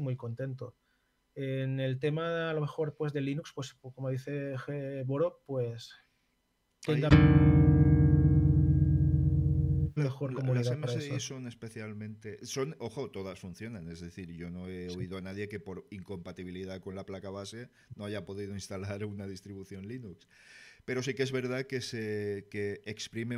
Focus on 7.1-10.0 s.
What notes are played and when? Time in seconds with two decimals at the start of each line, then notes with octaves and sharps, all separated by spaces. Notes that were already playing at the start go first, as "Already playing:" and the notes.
7.11 C2 F2 D3 D#3